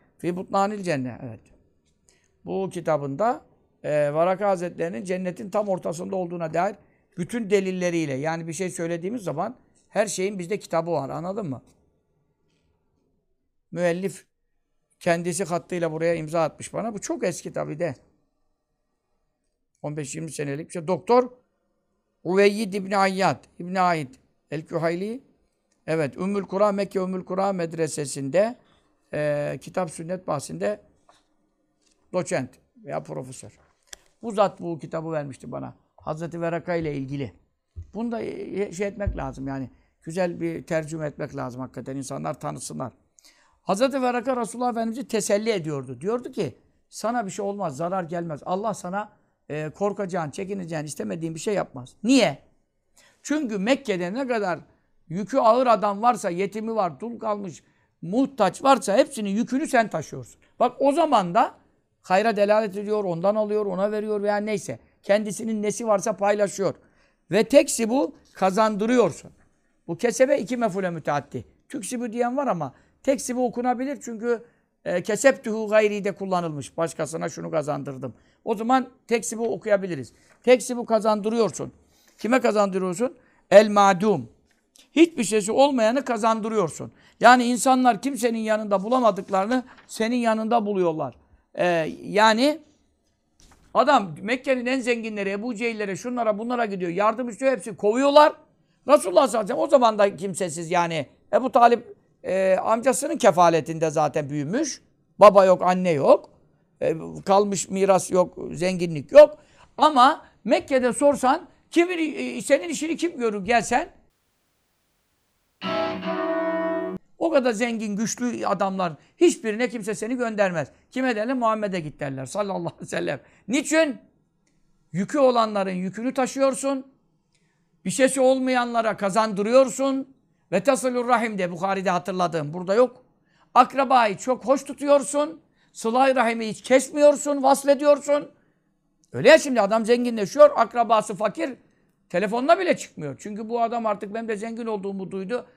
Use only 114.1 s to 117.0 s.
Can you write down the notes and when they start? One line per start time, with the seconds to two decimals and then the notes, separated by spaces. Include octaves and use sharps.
115.63 F#2 B2 C#4 D#4 E4
116.03 F#2 D#4 E4 F#4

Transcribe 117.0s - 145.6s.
o kadar zengin, güçlü adamlar hiçbirine kimse seni göndermez. Kime derler? Muhammed'e git derler sallallahu aleyhi ve sellem. Niçin? Yükü olanların yükünü taşıyorsun. Bir şeysi olmayanlara kazandırıyorsun. Ve tasalur rahim de Bukhari'de hatırladığım burada yok. Akrabayı çok hoş tutuyorsun. Sıla-i rahimi hiç kesmiyorsun, vasfediyorsun. Öyle ya şimdi adam zenginleşiyor, akrabası fakir. Telefonuna bile çıkmıyor. Çünkü bu adam artık benim de zengin olduğumu duydu.